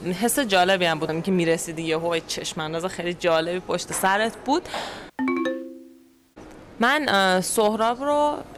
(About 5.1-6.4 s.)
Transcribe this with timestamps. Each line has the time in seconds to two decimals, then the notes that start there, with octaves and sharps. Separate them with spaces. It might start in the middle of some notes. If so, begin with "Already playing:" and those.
5.19 C4
5.28 F4
5.37 E4
5.45 C5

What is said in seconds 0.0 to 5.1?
حس جالبی هم بود که می‌رسیدی یه چشم انداز خیلی جالبی پشت سرت بود.